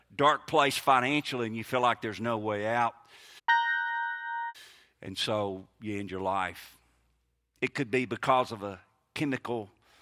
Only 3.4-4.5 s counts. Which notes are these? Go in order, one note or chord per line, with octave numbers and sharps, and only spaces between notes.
A#5 F#6 G6 A#6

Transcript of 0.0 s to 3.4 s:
dark place financially and you feel like there's no way out,